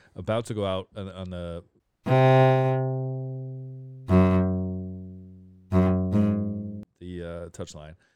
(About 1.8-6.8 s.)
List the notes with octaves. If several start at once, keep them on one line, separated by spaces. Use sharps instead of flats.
C3
F#2
F#2
G#2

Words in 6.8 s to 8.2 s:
the uh, touchline.